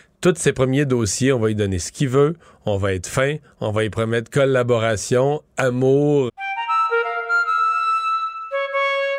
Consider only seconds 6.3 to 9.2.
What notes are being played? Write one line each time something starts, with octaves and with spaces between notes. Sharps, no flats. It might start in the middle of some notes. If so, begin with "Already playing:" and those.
G5
A#5
E6
A#4
F5
F6
E6
C#5
C#5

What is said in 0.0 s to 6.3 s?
tous ses premiers dossiers, on va lui donner ce qu'il veut, on va être fin, on va y promettre collaboration, amour.